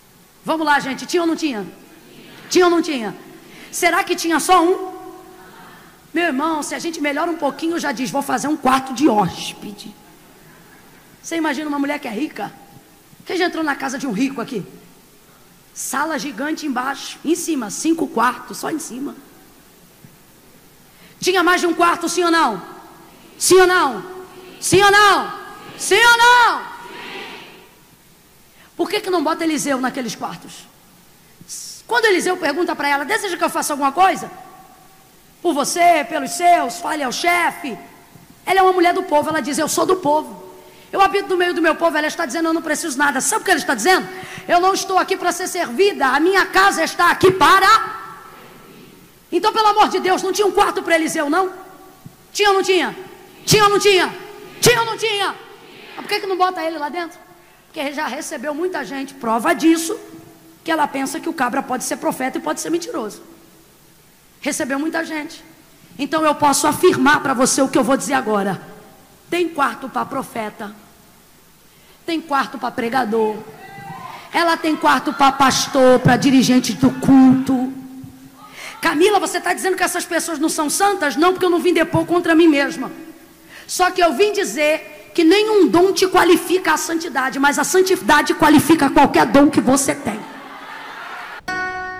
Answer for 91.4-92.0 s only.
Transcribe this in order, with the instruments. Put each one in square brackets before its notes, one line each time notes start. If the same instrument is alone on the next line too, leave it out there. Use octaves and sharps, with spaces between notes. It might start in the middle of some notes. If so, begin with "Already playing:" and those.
[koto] F#4